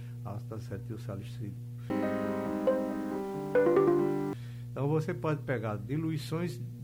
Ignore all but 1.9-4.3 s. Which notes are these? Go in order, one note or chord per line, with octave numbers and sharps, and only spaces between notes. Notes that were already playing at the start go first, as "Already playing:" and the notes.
Already playing: G#2 G3 C4
D#4
G3
G#2
C4 C5
D#4
G3
D3
D4 B4
F4
D3 G4
F4
G3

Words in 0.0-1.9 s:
Ácido acetil salicílico.